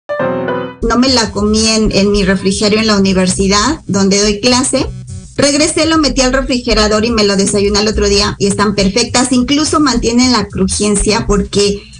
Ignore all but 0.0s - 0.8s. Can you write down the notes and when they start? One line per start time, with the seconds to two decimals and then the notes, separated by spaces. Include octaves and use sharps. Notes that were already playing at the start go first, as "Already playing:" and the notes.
0.09 D5
0.19 E2 B2 F#3 C4 C5
0.48 B4